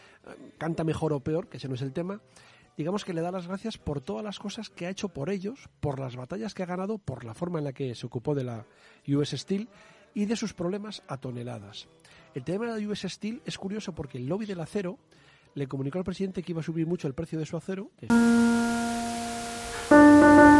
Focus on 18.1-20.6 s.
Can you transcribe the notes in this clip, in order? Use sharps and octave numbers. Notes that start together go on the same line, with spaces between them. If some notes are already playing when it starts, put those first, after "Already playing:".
Already playing: A#3
D4
D4
D4